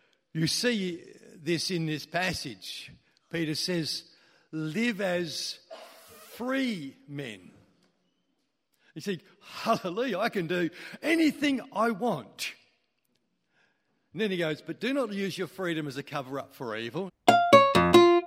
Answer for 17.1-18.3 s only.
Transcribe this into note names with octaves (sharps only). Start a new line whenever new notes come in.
F5
C#5
F2
F4